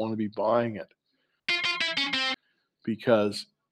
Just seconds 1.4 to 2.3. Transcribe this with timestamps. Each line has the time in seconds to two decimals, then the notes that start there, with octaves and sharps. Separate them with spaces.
1.49 F4
1.65 F4
1.81 E4
1.97 C#4
2.14 C4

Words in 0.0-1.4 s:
want to be buying it